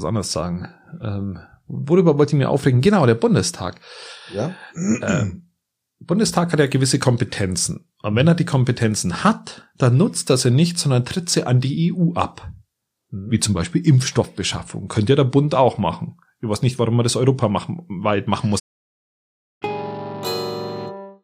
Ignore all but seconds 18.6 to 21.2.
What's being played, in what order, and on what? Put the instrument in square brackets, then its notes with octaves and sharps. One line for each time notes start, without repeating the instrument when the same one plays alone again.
[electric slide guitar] A2 D#3 [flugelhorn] G3 [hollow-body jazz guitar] G#4
[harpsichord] F#2 B4 G#5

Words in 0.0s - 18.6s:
anderes sagen. Ähm, worüber wollte ich mir aufregen? Genau, der Bundestag. Ja? Ähm, Bundestag hat ja gewisse Kompetenzen. Und wenn er die Kompetenzen hat, dann nutzt er sie nicht, sondern tritt sie an die EU ab. Wie zum Beispiel Impfstoffbeschaffung. Könnte ja der Bund auch machen. Ich weiß nicht, warum man das Europa machen, weit machen muss.